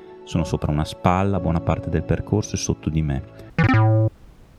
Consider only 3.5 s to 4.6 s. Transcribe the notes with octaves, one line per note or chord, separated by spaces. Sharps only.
E3
A2
C4
A2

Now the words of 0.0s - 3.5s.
Sono sopra una spalla, buona parte del percorso è sotto di me.